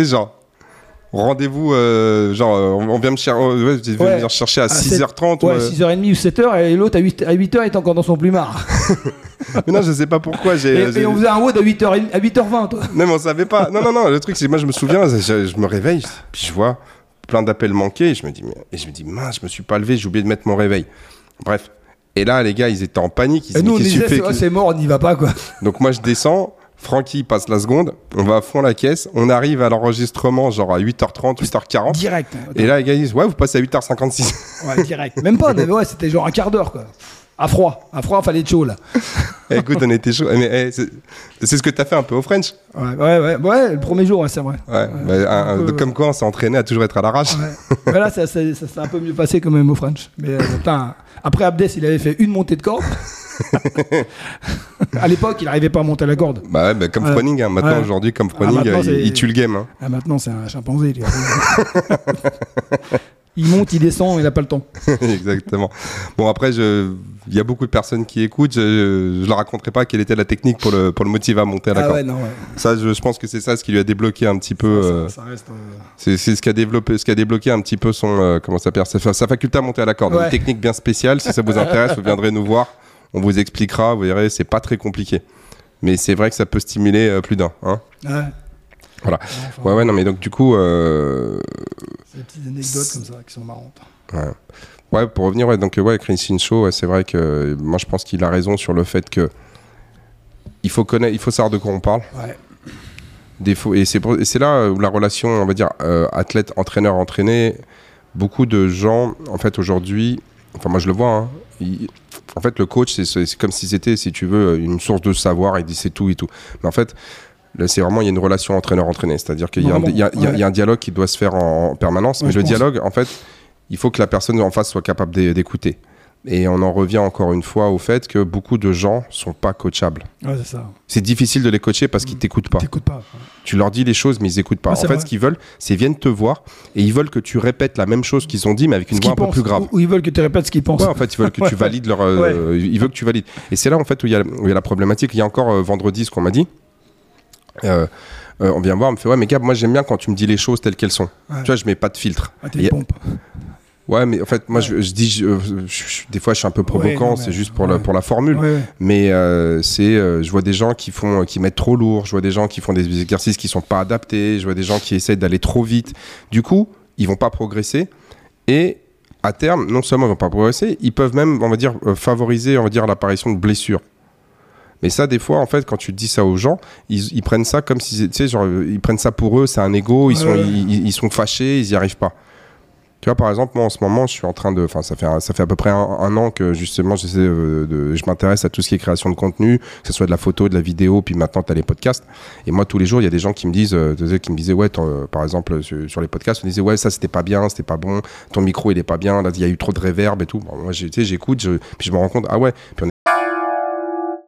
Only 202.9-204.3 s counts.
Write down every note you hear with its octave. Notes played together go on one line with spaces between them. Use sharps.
E4 F4 D5 F5 F#5 G#5